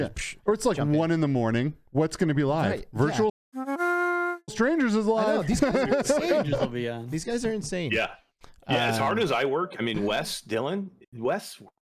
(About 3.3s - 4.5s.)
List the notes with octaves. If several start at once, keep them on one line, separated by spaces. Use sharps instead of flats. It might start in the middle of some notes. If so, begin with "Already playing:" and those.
C4
C#4
F4